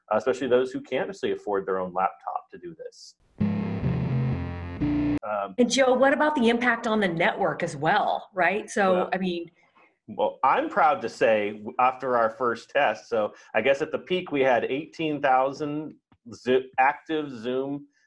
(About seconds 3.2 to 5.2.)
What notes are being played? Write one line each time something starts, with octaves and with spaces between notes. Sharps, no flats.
G#2 F3 G#3
D#2 C3 F3
C3 A3
F2
A#1 D3 D4